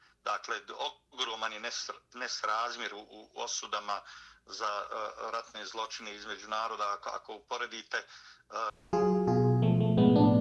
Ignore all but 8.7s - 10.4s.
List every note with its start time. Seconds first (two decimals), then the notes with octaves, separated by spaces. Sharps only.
8.93 F#3 F4 G#4
9.27 B2 F4 G#4
9.62 F3 A3
9.80 A3
9.97 A2 G#3 B3
10.16 B3 D4